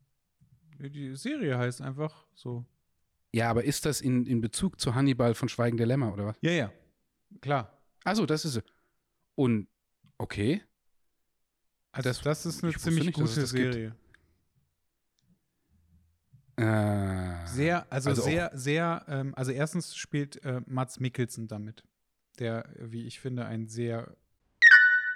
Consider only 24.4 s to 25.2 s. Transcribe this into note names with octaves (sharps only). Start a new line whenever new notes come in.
F#6 A6 A#6